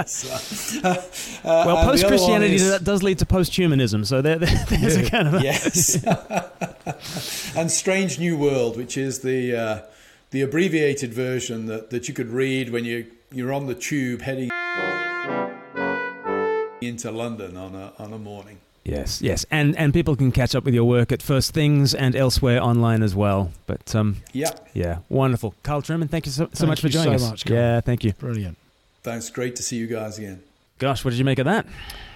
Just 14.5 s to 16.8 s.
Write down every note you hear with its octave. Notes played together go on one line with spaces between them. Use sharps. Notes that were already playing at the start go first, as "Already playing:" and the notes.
Already playing: F4
G2 D#3 F#3
C#3 E3 G3 B3
F#2 C#3 F#3 A#3 B4
G2 D3 G3 A4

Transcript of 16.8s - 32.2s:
into London on a on a morning. Yes, yes, and and people can catch up with your work at First Things and elsewhere online as well. But um, yeah, yeah, wonderful, Carl Trueman. Thank you so, so thank much for joining so us. Much, yeah, thank you. Brilliant. Thanks. Great to see you guys again. Gosh, what did you make of that?